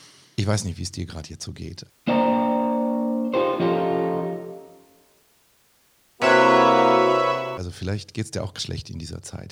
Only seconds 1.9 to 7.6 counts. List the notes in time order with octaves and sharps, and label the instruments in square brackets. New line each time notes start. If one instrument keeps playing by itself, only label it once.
[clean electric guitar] A#3 D4 C5 D5 G5 A#5
D#4 F4 G4 C5
F3 C#4 D#4 F4 G4 A4
[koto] C3 [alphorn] A#3 [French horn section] E4 F#4 [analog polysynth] B4 C#5 E5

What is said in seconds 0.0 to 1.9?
Ich weiß nicht, wie es dir gerade jetzt so geht.